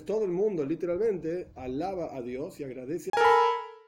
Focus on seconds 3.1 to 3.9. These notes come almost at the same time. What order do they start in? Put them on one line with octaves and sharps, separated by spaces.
G#5 A#4 A4 B5